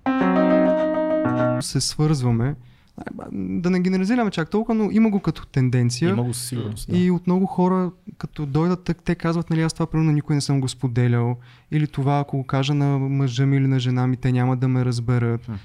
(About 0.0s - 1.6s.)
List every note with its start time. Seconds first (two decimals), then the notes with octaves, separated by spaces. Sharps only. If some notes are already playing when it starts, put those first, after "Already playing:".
0.06 C4
0.21 F#3
0.36 D#4
0.50 D#4
0.66 D#4
0.80 D#4
0.94 D#4
1.10 D#4
1.25 B2
1.39 B2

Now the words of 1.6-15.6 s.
се свързваме. Да не генерализираме чак толкова, но има го като тенденция. Има го със сигурност. Да. И от много хора, като дойдат, те казват, нали, аз това примерно никой не съм го споделял. Или това, ако го кажа на мъжа ми или на жена ми, те няма да ме разберат. Хм.